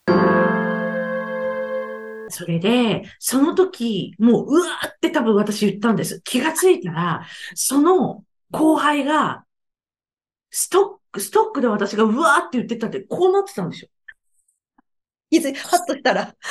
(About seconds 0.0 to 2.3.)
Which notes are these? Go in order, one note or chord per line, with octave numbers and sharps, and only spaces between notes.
F3 G3 A3 C5 G#6